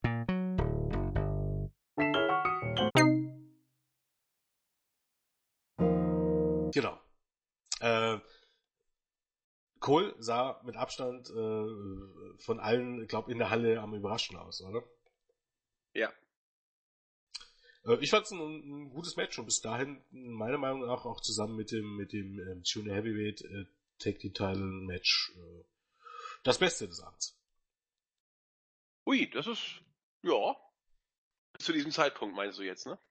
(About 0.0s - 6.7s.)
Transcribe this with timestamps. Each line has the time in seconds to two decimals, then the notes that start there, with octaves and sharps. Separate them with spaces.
0.04 A#2
0.29 F#3
0.58 D1
0.93 F#1
1.15 G1
1.97 D3 A4 E5 B6 C7 E7
2.14 E4 G#4 A#4 C#5 F6 G7
2.29 F#5 C#6 F6
2.45 F#4 D#6 C#7
2.62 D#1
2.77 A2 F#4 C5 F#5 F#7 G7
2.95 C3 D#4 C7
5.78 D#2 F3 D#4 A#4 F5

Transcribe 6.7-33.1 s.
Genau. Äh, Cole sah mit Abstand äh, von allen, ich glaube, in der Halle am überraschten aus, oder? Ja. Äh, ich fand es ein, ein, gutes Match und bis dahin meiner Meinung nach auch zusammen mit dem mit dem ähm, Junior Heavyweight äh, Tag Team Title Match äh, das Beste des Abends. Ui, das ist ja zu diesem Zeitpunkt meinst du jetzt, ne?